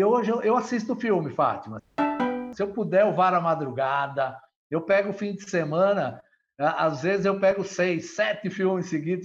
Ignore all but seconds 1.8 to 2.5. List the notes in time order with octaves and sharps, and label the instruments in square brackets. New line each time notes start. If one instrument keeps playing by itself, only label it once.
[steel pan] D4 E5 A5
B3 G5 B5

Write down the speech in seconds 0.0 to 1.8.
E hoje eu, eu assisto filme, Fátima.